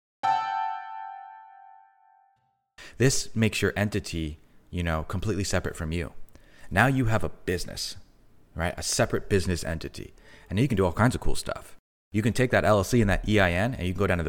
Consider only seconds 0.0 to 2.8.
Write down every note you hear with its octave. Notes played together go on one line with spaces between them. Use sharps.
F#5 G5 A5 E6